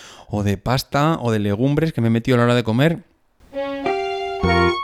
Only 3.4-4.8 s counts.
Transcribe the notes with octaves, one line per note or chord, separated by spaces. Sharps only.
C#4
G4 F5
F2 F4 A#4 C#6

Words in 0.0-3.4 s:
o de pasta o de legumbres que me he metido a la hora de comer